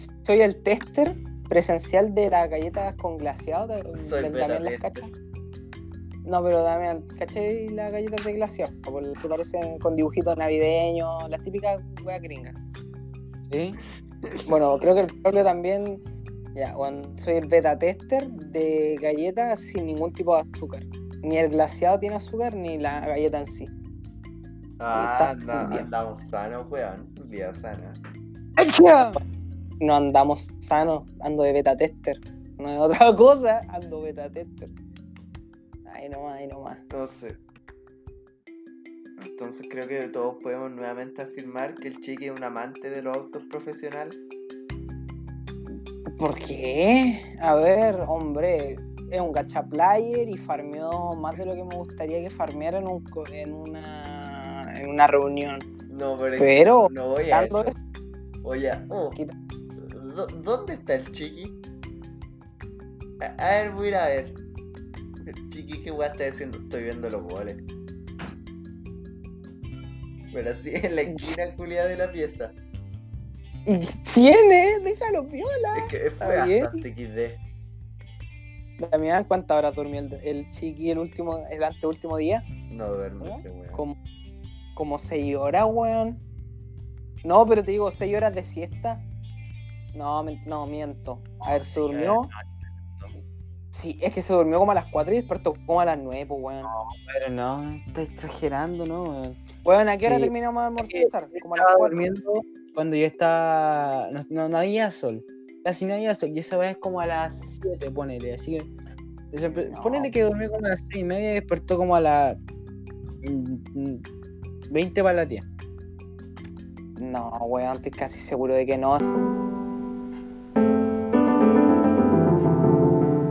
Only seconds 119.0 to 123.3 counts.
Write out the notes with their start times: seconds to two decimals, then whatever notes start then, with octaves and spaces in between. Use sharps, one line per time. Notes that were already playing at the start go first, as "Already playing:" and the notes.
Already playing: G3 B3
119.15 G3 B3
120.56 A3 C4
121.13 B3 D4
121.27 B3 D4
121.41 A3 C4
121.55 B3 D4
121.69 C4 E4
121.84 A3 C4
121.97 G3 B3
122.12 E3 G3
122.26 D3 F3
122.44 C3 E3
122.63 D3 F3
122.82 D3 F3
123.01 D3